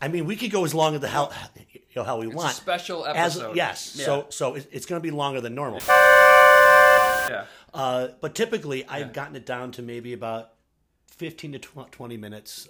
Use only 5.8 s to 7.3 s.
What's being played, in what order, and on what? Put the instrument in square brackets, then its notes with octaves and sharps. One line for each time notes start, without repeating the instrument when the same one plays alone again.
[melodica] C5 D5 F#5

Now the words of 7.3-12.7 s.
Yeah. Uh, but typically, I've Yeah. gotten it down to maybe about 15 to 20 minutes.